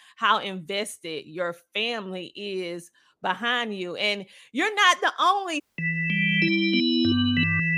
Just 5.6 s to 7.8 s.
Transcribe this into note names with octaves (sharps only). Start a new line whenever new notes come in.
E3
G3
E4
B3
G2
E3